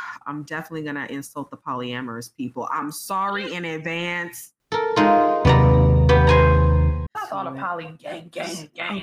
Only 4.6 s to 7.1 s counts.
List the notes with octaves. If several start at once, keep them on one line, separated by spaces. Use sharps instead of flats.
A4 A#4
G#3 D#4 F4
D#2 C3 D#3 B3 D5 A#5
B3 G4
C5 G#5 A#5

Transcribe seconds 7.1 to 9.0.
I thought a poly gang, gang, gang.